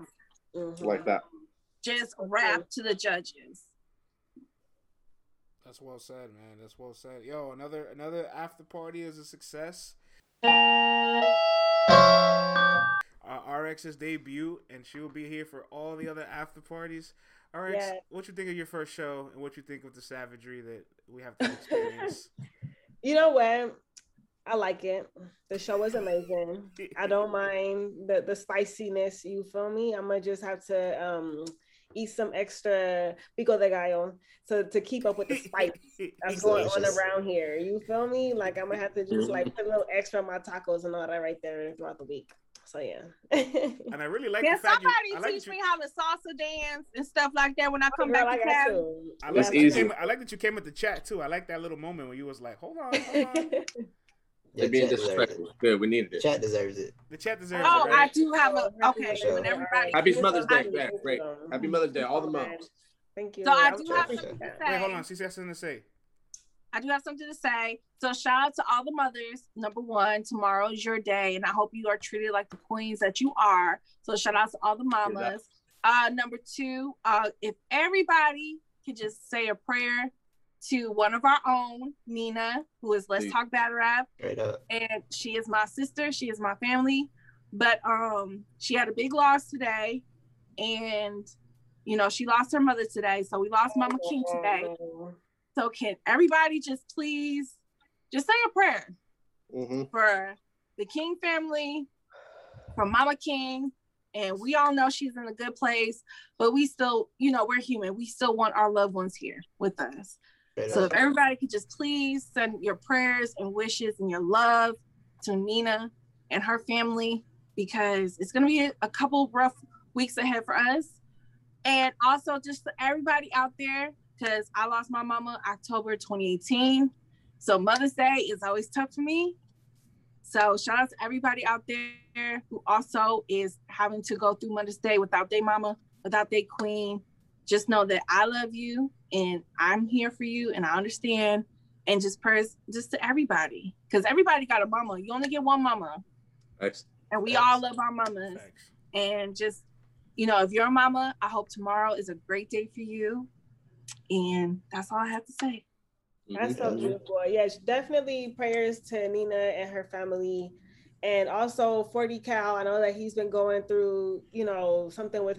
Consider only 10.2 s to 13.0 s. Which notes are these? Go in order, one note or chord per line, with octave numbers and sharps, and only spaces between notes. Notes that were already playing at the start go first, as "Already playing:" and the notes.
A#3 G#5 F7
E5
F3 C5 C#5
D6 G6